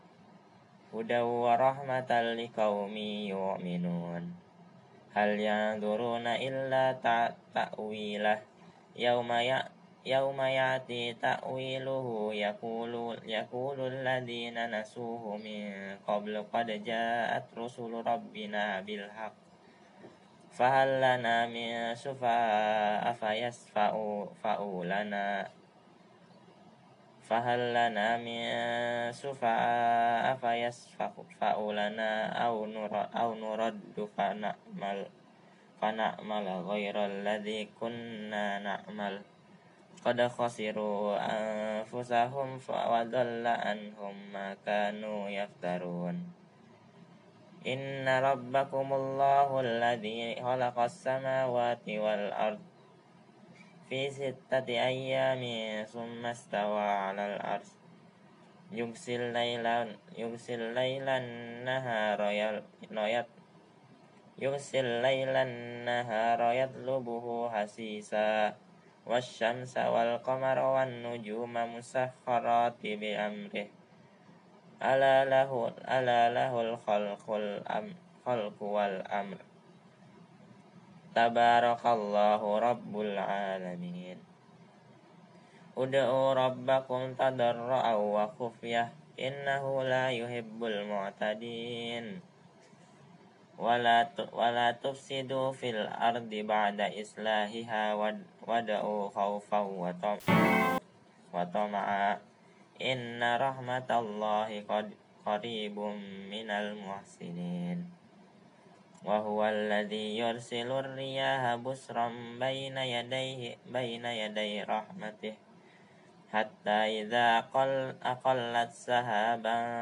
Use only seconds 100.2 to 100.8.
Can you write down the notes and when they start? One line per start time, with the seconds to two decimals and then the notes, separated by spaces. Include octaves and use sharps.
100.28 F#3 A3 C4 D4
100.36 E4
100.45 F#4
100.53 C5
100.62 C4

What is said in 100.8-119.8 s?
wa tama'a inna rahmatallahi qad qaribum minal muhsinin وهو الذي يرسل الرياح بسرا بين يديه بين يدي رحمته. حتى إذا أقل أقلت سهابا